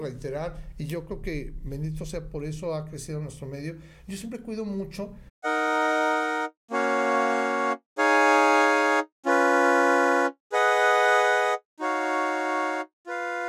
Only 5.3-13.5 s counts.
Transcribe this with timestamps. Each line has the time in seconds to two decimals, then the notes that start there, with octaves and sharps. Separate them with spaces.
5.43 D#4 A#4 D#5 F#5
6.71 A#3 C#4 F#4 C#5 F5
7.98 D#4 G#4 C#5 F5 G#5
9.25 C#4 F4 B4
10.52 G#4 B4 D#5 F#5
11.79 D#4 F#4 C#5 F5
13.06 F4 B4 F5